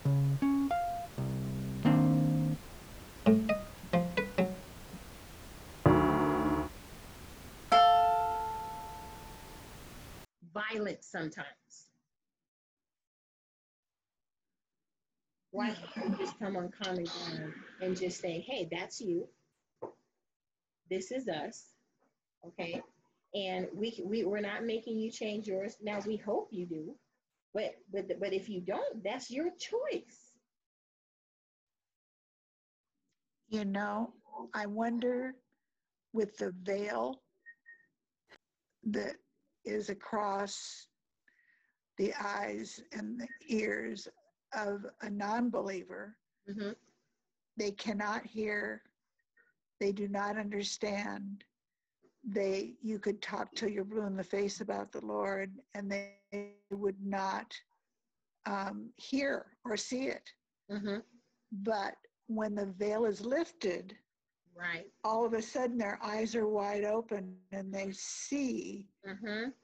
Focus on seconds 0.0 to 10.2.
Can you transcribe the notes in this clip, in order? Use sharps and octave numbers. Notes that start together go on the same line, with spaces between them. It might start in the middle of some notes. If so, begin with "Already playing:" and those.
C#3
C#4
F5
C2
D#3 A#3 C4 D4
A2
D#5
F3
B4
F#3
D2 D#3 F#3
A4 F5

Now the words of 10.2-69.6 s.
violent sometimes. Why can't you just come on common ground and just say, hey, that's you. This is us. Okay. And we, we, we're not making you change yours. Now, we hope you do. But, but, but if you don't, that's your choice. You know, I wonder with the veil that is across the eyes and the ears of a non believer, mm-hmm. they cannot hear, they do not understand. They, you could talk till you're blue in the face about the Lord, and they would not um, hear or see it. Mm-hmm. But when the veil is lifted, right, all of a sudden their eyes are wide open and they see mm-hmm.